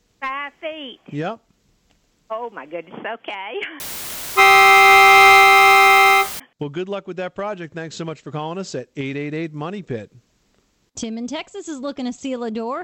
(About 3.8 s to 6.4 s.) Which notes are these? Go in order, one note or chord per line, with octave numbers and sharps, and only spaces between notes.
G4 C6 D#6 E6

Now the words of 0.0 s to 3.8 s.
Five feet. Yep. Oh my goodness. Okay.